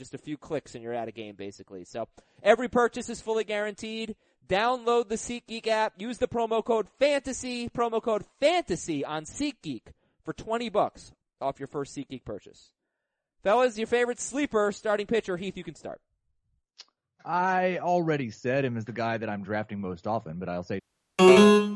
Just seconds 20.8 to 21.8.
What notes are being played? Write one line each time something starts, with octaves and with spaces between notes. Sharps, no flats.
F#3
C3
G#3